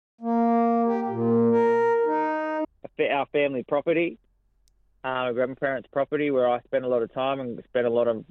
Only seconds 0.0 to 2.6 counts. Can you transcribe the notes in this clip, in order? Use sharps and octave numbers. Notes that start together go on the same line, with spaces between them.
A#3
G4
A#2
A#4
D#4